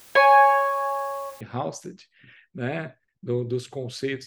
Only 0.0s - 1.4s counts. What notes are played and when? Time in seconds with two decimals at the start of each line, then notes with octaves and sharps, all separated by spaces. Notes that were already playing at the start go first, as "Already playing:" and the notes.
0.15 C#5 G#5